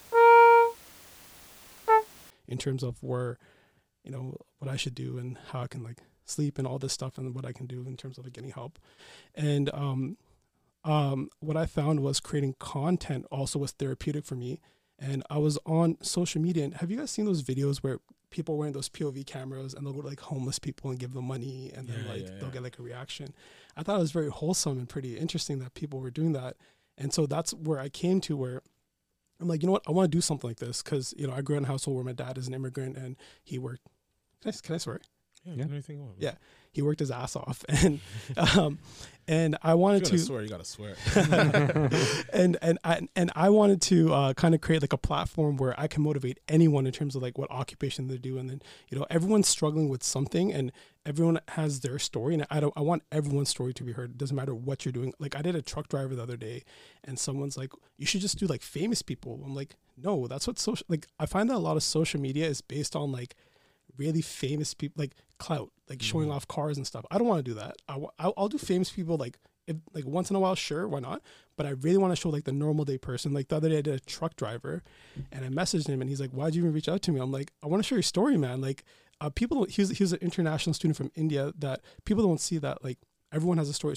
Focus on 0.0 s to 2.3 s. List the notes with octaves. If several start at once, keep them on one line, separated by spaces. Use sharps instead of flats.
A#4
A4